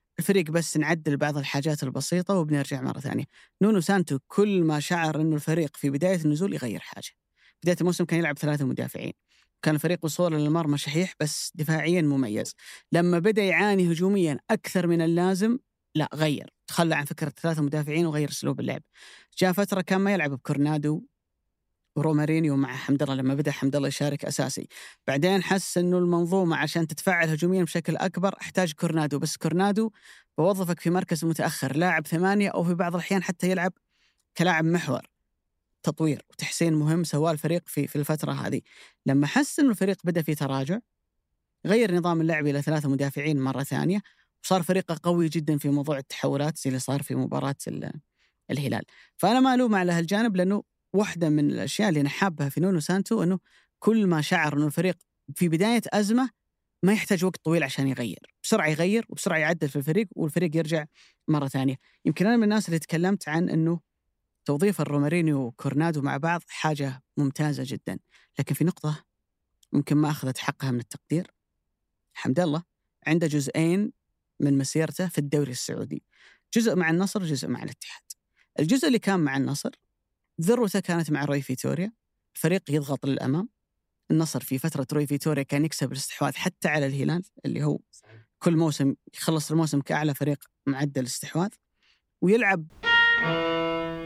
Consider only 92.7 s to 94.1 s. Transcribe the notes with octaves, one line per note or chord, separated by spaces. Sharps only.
A#4
E3